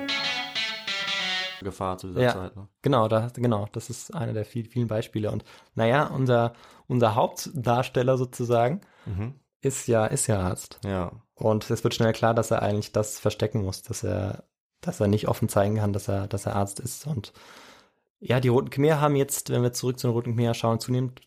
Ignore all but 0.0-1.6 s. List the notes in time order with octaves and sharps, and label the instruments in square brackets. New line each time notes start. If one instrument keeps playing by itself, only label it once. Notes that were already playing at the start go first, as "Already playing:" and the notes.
Already playing: [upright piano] C#4 C#5
[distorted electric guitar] A3
B3
A3
G3
G3
F#3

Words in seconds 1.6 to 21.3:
Gefahr zu dieser Ja. Zeit. Ne? Genau, da, genau, das ist einer der vielen, vielen Beispiele. Und naja, unser, unser Hauptdarsteller sozusagen Mhm. Ist ja, ist ja Arzt. Ja. Und es wird schnell klar, dass er eigentlich das verstecken muss, dass er, dass er nicht offen zeigen kann, dass er, dass er Arzt ist. Und ja, die Roten Khmer haben jetzt, wenn wir zurück zu den Roten Khmer schauen, zunehmend